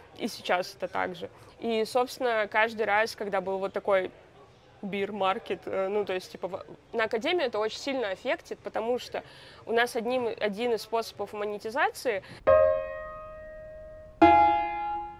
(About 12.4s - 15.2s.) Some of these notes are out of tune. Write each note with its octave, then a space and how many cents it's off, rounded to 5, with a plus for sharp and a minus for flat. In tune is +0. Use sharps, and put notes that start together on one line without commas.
C5 +45 D#5 +0
F4 -25 G#5 +0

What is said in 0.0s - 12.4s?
и сейчас это так же. И, собственно, каждый раз, когда был вот такой бир-маркет, э, ну, то есть, типа, на Академии это очень сильно аффектит, потому что у нас одним, один из способов монетизации—